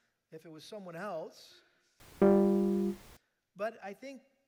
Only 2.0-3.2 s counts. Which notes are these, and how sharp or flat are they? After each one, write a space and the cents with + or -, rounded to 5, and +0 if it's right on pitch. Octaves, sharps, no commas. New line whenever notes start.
G3 +15 F4 -5